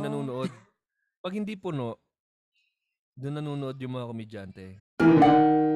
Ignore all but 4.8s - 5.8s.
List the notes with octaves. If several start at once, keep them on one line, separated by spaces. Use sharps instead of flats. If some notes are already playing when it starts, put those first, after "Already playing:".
E3 A#4
D#3
D3
D#3 F#5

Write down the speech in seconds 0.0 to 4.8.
nanonood. Pag hindi puno, doon nanonood yung mga komedyante